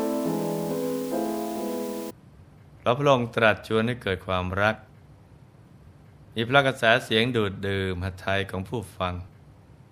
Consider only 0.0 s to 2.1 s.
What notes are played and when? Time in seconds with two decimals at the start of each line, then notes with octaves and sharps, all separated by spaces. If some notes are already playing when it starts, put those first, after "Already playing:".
Already playing: A3 C4 E4 A4 D5
0.25 E3 G#3 D4
0.68 C4 G#4 B4
1.11 A3 E4 G#4 C5 F5
1.54 G#3 B3 E4